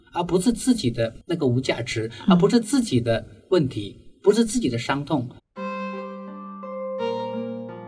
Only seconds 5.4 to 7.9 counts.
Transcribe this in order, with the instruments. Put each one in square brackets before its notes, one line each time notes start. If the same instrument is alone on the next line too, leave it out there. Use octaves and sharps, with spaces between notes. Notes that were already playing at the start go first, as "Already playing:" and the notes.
[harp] G3 [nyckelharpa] C5
[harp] G4
D4
C5
[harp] A#2 [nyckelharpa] A#4
[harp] A#3
F3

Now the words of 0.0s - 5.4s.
而不是自己的那个无价值，而不是自己的问题，不是自己的伤痛。